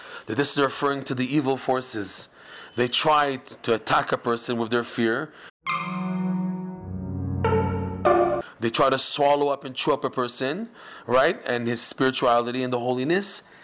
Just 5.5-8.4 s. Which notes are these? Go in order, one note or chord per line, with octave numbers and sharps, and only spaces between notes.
E3 F#3 C6 D6
F1 C2 F#2
A4
F4 D5